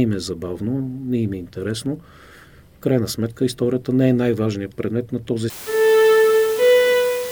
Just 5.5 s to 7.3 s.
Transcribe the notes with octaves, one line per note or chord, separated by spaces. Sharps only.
A4
B4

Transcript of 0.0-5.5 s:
им е забавно, не им е интересно. В крайна сметка историята не е най-важният предмет на този